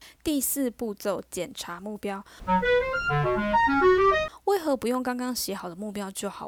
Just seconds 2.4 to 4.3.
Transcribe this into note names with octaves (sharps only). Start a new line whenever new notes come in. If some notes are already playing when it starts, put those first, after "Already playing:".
F#3
B4
C5
F6
D3
B2
G#3
A#5
C#4
F#4
G4
D#5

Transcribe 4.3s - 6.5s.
为何不用刚刚写好的目标就好？